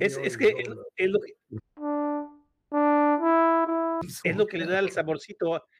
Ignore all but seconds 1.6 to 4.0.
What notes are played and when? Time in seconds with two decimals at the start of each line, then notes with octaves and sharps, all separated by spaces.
1.80 D4
2.73 D4
3.20 E4
3.67 E4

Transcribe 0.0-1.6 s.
Es, es que lo- es lo que